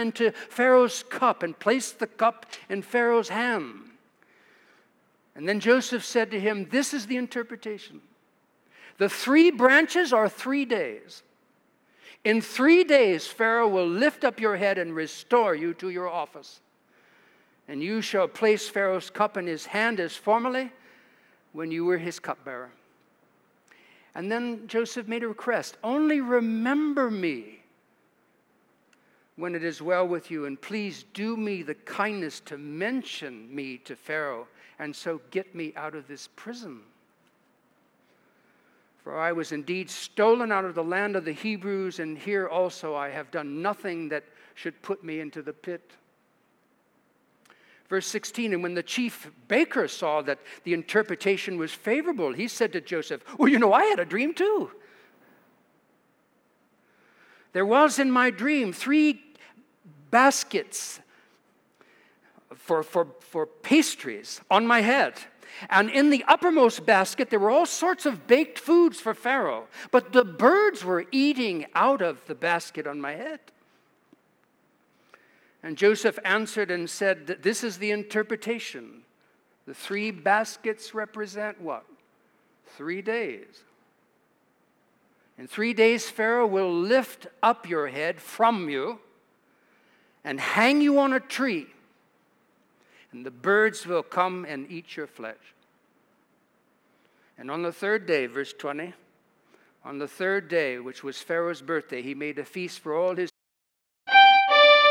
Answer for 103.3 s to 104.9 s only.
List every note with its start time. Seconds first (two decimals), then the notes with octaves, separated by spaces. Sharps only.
104.10 G5
104.50 D5